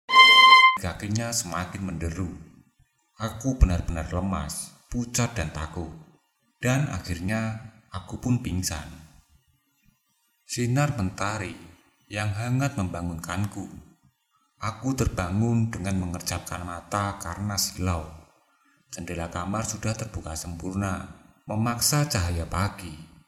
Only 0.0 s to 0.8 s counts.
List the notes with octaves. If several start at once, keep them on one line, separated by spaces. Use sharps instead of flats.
C6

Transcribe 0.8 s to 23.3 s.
di kakinya semakin menderu. Aku benar-benar lemas, pucat dan takut. Dan akhirnya aku pun pingsan. Sinar mentari yang hangat membangunkanku. Aku terbangun dengan mengerjapkan mata karena silau. Jendela kamar sudah terbuka sempurna, memaksa cahaya pagi